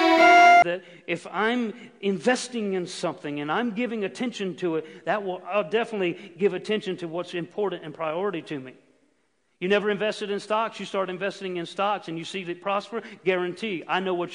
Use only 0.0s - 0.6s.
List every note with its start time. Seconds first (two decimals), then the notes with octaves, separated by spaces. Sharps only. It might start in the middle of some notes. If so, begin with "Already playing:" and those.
Already playing: E4 F#4
0.19 F5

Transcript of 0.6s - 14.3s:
that if I'm investing in something and I'm giving attention to it, that will I'll definitely give attention to what's important and priority to me. You never invested in stocks, you start investing in stocks and you see it prosper, guarantee I know what